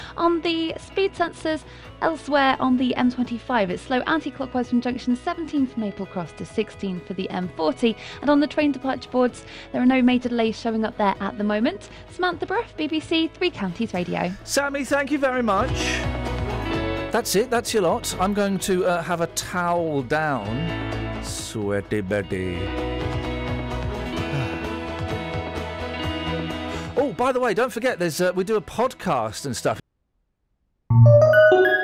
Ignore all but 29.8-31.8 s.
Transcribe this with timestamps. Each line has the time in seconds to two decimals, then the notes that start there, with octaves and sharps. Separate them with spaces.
30.90 A#2
31.06 D5
31.22 D#5
31.33 F#6
31.52 F#4
31.65 G#6